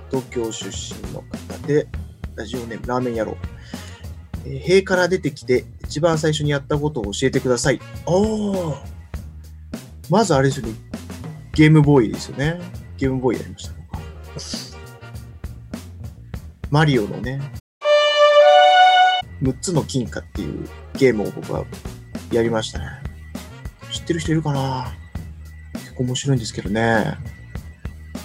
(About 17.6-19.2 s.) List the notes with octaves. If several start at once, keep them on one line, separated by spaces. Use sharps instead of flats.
D5
F#5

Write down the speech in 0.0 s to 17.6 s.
東京出身の方で、ラジオネームラーメン野郎。塀から出てきて、一番最初にやったことを教えてください。おー。まずあれですよね。ゲームボーイですよね。ゲームボーイやりました。マリオのね、